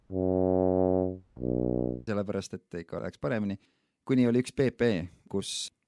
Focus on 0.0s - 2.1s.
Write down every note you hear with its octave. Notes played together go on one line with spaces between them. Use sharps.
F#2
B1